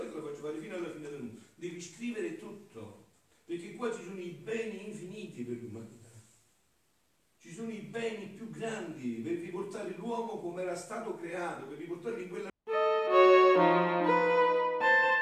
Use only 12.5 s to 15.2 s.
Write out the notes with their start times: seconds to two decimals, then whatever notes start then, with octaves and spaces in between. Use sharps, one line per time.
12.69 A4 D#5
13.10 F#4 C#5
13.58 F3 D#4
14.03 D#4 B4
14.81 C5 A5